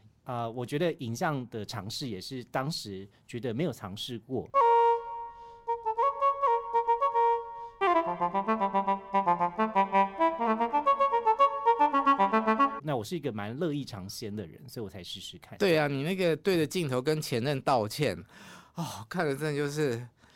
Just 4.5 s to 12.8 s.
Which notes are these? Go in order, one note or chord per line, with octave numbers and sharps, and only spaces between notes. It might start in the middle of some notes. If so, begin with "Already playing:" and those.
C#5
A#4
A#4
A4
A#4
C#5
C#5
C#5
A#4
A#4
A#4
C#5
A#4
G4
F4
E4
F3
F3
G3
A3
G3
G3
G3
G3
F3
F3
A3
G3
G3
E4
A#3
A3
A#3
D4
C#5
C#5
A#4
A4
C#5
A#4
D4
C#4
C#4
G3
A3
A3
C#4